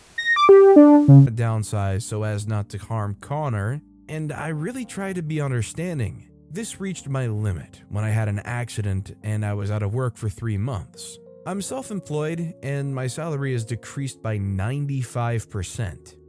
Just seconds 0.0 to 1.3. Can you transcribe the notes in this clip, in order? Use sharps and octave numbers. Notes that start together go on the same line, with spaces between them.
A#6
D6
G4
D4
C#3